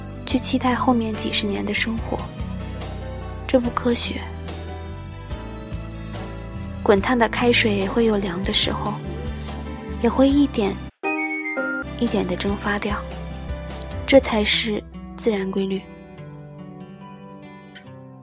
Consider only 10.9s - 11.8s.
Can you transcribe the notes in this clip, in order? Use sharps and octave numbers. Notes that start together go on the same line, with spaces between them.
D#4 G4 D#7
C#7
C#7
C7
C4 D#4 F6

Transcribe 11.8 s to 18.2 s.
一点的蒸发掉，这才是自然规律。